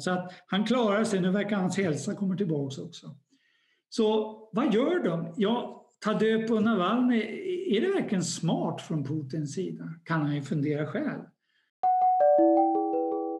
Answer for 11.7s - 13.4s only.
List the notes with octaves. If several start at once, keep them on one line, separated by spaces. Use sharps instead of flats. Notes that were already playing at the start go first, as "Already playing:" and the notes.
F#5
F#5
D5
E4
G5
G#4
B4
G#4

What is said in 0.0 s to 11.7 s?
Så att han klarar sig. Nu verkar hans hälsa komma tillbaka också. Så vad gör de? Ja, ta död på Navalny, är det verkligen smart från Putins sida? Kan han ju fundera själv.